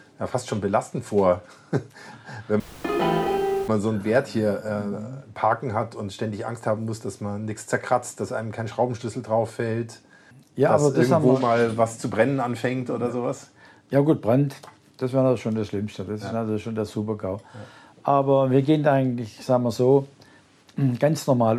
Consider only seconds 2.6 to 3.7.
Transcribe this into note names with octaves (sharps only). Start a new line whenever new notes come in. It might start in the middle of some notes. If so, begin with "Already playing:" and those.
F4 G#4
E3 A3 F4 G4 B5
G4 G#4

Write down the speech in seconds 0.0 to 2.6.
ja, fast schon belastend vor, wenn